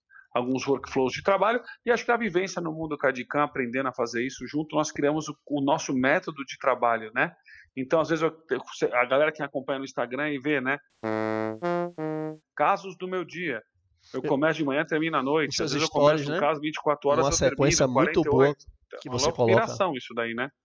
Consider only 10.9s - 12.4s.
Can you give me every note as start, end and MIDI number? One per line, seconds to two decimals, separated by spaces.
11.03 11.51 45
11.63 11.84 53
11.98 12.30 51